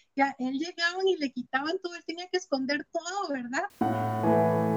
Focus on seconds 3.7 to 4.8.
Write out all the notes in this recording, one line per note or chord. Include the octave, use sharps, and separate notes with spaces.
A2 F#5
E3 A3 G#5